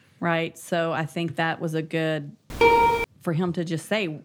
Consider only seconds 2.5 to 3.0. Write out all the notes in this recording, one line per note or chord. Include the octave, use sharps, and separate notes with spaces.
A#4